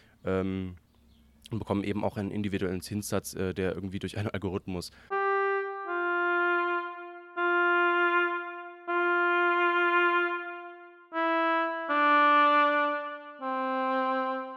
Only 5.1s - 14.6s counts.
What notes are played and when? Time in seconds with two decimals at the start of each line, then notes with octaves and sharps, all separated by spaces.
5.12 G4
5.87 F4
7.38 F4
8.89 F4
11.15 E4
11.90 D4
13.42 C4